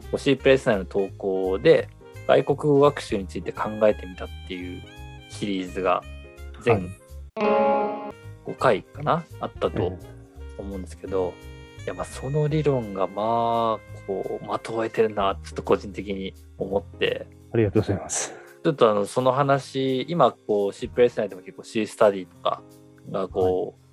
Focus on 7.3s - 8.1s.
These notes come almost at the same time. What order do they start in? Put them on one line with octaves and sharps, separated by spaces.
A3 G#3 C#4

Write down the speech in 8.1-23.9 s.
5回かな、あったとえ 思うんですけど、いやまあその理論がまあこうまとえてるなちょっと個人的に思って。ありがとうございます。ちょっとあのその話今こう C プレス内でも結構 C スタディとか がこ